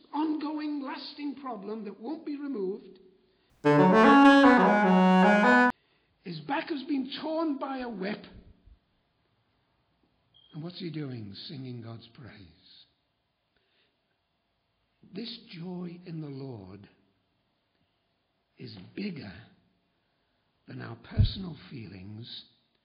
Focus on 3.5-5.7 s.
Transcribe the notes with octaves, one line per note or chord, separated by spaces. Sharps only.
D3
F#3
A3
C#4
C#4
B3
F#3
G#3
F#3
G#3
B3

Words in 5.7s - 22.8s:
His back has been torn by a whip. And what's he doing? Singing God's praise. This joy in the Lord is bigger than our personal feelings